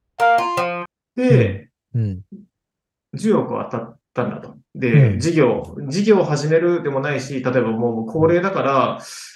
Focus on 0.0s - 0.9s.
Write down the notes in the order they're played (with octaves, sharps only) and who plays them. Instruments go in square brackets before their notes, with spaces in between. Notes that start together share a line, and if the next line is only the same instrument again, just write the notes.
[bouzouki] A#3 [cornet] F5
[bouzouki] F4
F3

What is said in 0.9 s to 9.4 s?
言って、うん。10億当たったんだと。で、うん事業、事業を始めるでもないし、例えばもう高齢だから、